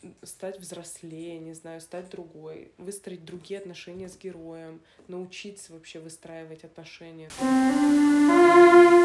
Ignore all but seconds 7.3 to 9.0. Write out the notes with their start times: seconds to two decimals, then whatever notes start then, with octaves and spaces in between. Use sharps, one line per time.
7.39 C4
7.69 D4
8.28 F4